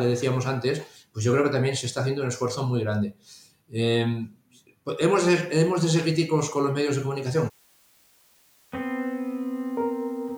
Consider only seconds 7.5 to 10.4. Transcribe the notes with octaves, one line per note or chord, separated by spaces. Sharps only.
B3 C4
A#4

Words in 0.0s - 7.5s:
que decíamos antes, pues yo creo que también se está haciendo un esfuerzo muy grande. Em, ¿hemos, ¿Hemos de ser críticos con los medios de comunicación?